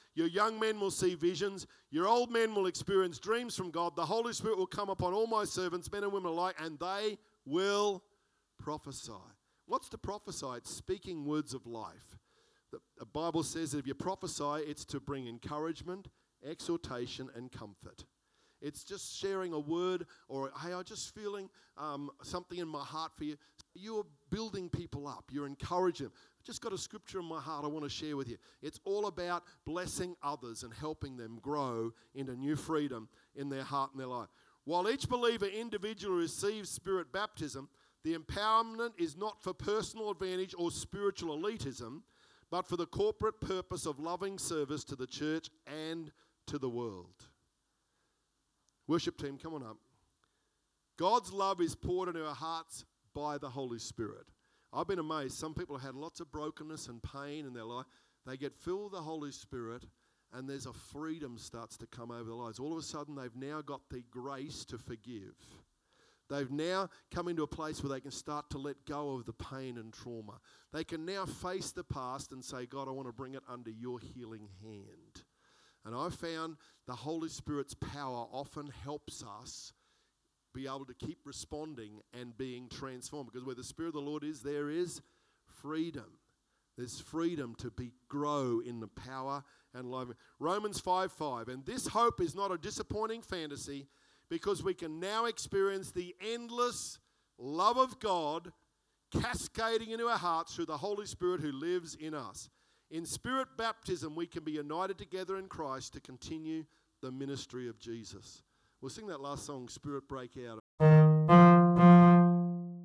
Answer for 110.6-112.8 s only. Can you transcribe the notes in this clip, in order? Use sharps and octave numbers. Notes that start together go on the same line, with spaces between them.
D#3
F3
F3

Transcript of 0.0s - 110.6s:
Your young men will see visions. Your old men will experience dreams from God. The Holy Spirit will come upon all my servants, men and women alike, and they will prophesy." What's to prophesy? It's speaking words of life. The Bible says that if you prophesy, it's to bring encouragement, exhortation, and comfort. It's just sharing a word or, hey, I'm just feeling um, something in my heart for you. You're building people up, you're encouraging them. Just got a scripture in my heart I want to share with you. It's all about blessing others and helping them grow into new freedom in their heart and their life. While each believer individually receives spirit baptism, the empowerment is not for personal advantage or spiritual elitism, but for the corporate purpose of loving service to the church and to the world. Worship team, come on up. God's love is poured into our hearts by the Holy Spirit. I've been amazed. Some people have had lots of brokenness and pain in their life. They get filled with the Holy Spirit, and there's a freedom starts to come over their lives. All of a sudden, they've now got the grace to forgive. They've now come into a place where they can start to let go of the pain and trauma. They can now face the past and say, God, I want to bring it under your healing hand. And I found the Holy Spirit's power often helps us be able to keep responding and being transformed. Because where the Spirit of the Lord is, there is freedom. There's freedom to be grow in the power and life. Romans 5 5. And this hope is not a disappointing fantasy because we can now experience the endless love of God cascading into our hearts through the Holy Spirit who lives in us. In spirit baptism, we can be united together in Christ to continue the ministry of Jesus. We'll sing that last song, Spirit Break Out.